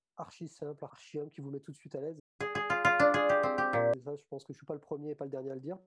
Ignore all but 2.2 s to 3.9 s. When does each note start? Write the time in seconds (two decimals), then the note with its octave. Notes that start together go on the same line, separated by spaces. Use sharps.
2.40 G#4
2.55 G#4
2.70 F4
2.85 F4
3.00 D4
3.14 G#4
3.29 G4
3.43 C4
3.58 G4
3.73 A#2